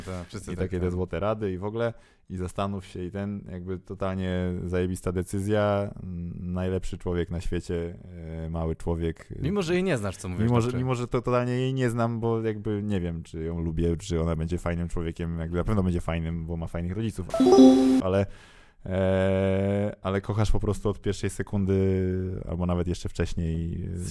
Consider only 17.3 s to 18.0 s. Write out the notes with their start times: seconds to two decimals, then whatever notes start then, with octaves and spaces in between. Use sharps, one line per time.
17.34 E5
17.40 C4
17.46 F#4
17.52 G4
17.58 C4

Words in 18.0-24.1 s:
ale e, ale kochasz po prostu od pierwszej sekundy, albo nawet jeszcze wcześniej